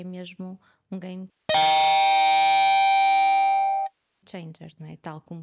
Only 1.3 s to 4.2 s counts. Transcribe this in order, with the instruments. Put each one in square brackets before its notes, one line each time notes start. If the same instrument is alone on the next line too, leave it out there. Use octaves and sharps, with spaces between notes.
[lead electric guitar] D#5 G5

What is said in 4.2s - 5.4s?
changer, não é? Tal como